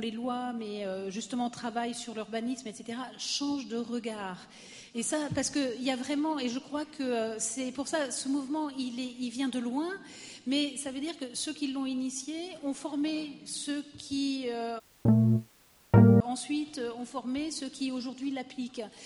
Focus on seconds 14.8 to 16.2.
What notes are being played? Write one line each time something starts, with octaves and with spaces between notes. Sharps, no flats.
A#2 A3
A2 G3 A#3 A#4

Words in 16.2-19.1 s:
ensuite euh, ont formé ceux qui aujourd'hui l'appliquent.